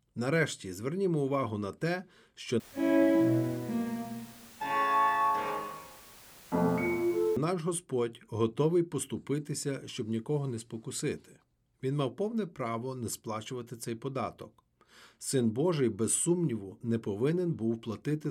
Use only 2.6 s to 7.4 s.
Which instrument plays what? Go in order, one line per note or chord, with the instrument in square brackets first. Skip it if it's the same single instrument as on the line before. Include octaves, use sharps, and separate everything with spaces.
[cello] C#4 E4
B2
A#3
[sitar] A2 C#3 [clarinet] A5
[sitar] D#2 G#2 D#3
[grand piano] F2 B2 A3
[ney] F4 [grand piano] C#7
[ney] A4